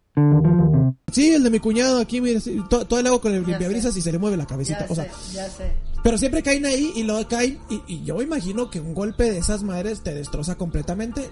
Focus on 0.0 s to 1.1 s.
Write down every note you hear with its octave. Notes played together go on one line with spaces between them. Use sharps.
D3
D#2
F3
D#2
C3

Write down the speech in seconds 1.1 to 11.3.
Sí, el de mi cuñado aquí, mire, sí, to- todo el agua con el limpiabrisas y se le mueve la cabecita. ya o sea, sé, ya sé. Pero siempre caen ahí y luego caen y, y yo imagino que un golpe de esas madres te destroza completamente.